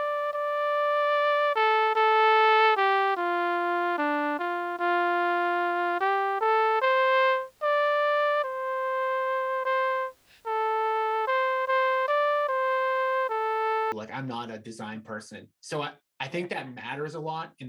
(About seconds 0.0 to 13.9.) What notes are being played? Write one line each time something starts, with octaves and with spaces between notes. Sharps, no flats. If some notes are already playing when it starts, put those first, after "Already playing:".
Already playing: D5
D5
A4
A4
G4
F4
D4
F4
F4
G4
A4
C5
D5
C5
C5
A4
C5
C5
D5
C5
A4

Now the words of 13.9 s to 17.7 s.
Like, I'm not a design person, so I I think that matters a lot in